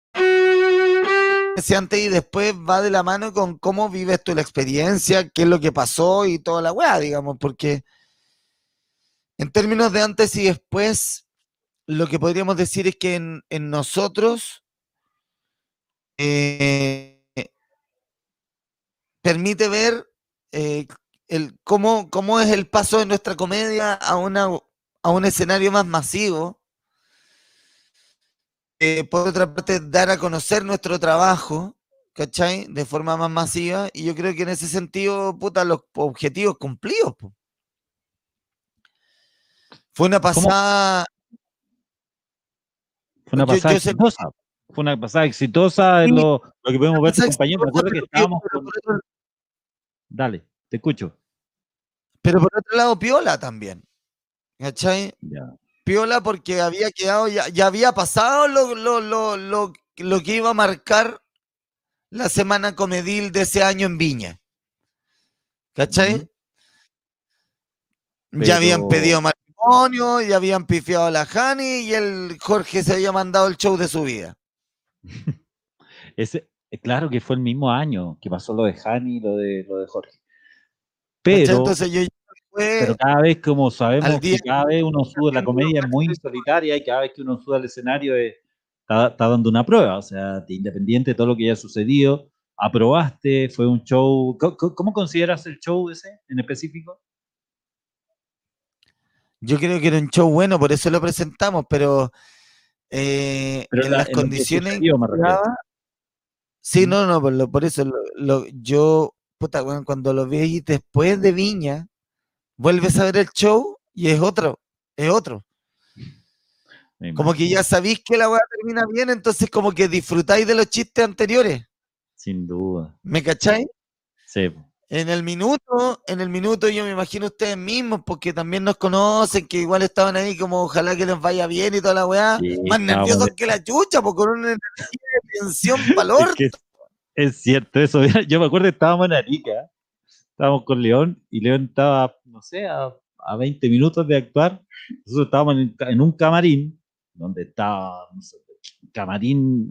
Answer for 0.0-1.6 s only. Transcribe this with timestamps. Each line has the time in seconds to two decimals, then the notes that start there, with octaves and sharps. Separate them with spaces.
0.16 F#4
1.06 G4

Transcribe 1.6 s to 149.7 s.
ese antes y después va de la mano con cómo vives tú la experiencia, qué es lo que pasó y toda la weá, digamos, porque en términos de antes y después, lo que podríamos decir es que en, nosotros eh, permite ver eh, cómo, es el paso de nuestra comedia a un escenario más masivo. Eh, por otra parte, dar a conocer nuestro trabajo, ¿cachai? De forma más masiva. Y yo creo que en ese sentido, puta, los objetivos cumplidos. po. Fue una pasada. Fue una pasada yo exitosa. Fue una pasada exitosa lo, lo que podemos ver tus compañeros. Que estábamos con... Dale, te escucho. Pero por otro lado, piola también. ¿Cachai? Ya. Piola porque había quedado, ya, ya había pasado lo, lo, lo, lo, lo que iba a marcar la semana comedil de ese año en Viña. ¿Cachai? Ya habían pedido matrimonio, ya habían pifiado a la Jani y el Jorge se había mandado el show de su vida. Ese, eh, claro que fue el mismo año que pasó lo de Hani y lo de, lo de Jorge. Pero, Entonces yo fue- pero cada vez, como sabemos, que cada vez uno sube, la comedia es muy solitaria y cada vez que uno sube al escenario eh, está, está dando una prueba. O sea, de- independiente de todo lo que haya sucedido, aprobaste, fue un show. ¿Cómo, cómo consideras el show ese en específico? Yo creo que era un show bueno, por eso lo presentamos, pero, eh, Pero en la- las en condiciones que Sí, Mm. no, no, por, lo- por eso lo- lo- yo, puta, cuando lo vi después de Viña, vuelves a ver el show y es otro, es otro. Como que ya sabéis que la weá termina bien, entonces como que disfrutáis de los chistes anteriores. Sin duda. ¿Me cacháis? Sí. En el minuto, en el minuto yo me imagino ustedes mismos, porque también nos conocen, que igual estaban ahí como ojalá que les vaya bien y toda la weá. Sí, Más estábamos nerviosos que la chucha, porque con una energía de tensión valor. Es que es, es cierto eso. Yo me acuerdo que estábamos en Arica, estábamos con León y León estaba, no sé, a, a 20 minutos de actuar. Nosotros estábamos en, en un camarín, donde estaba, no sé, camarín,